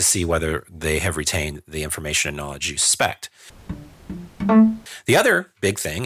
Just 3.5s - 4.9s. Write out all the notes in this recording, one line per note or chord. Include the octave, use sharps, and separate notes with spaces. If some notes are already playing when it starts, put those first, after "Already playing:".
D3
F3
G3
A3